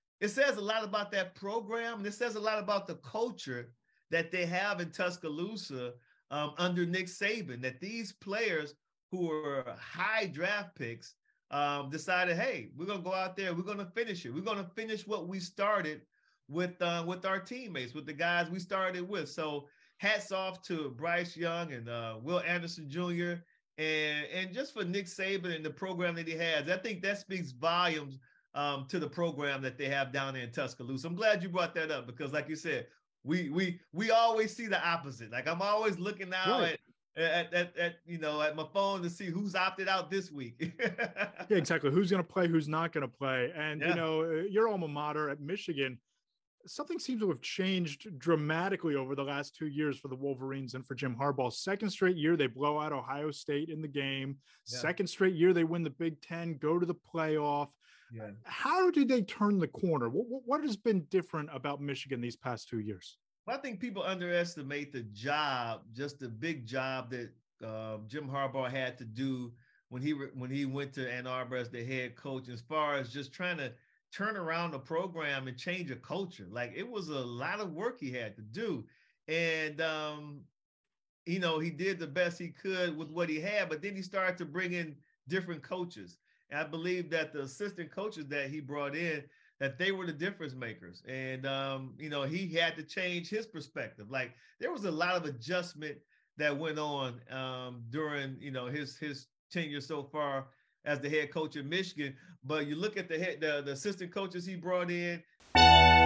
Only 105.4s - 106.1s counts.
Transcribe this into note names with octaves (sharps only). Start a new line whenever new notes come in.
E2 F#5 A5